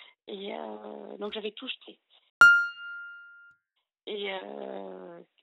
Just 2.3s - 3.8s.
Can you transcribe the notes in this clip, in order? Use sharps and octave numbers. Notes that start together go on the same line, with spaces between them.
F6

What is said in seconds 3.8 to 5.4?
Et euh,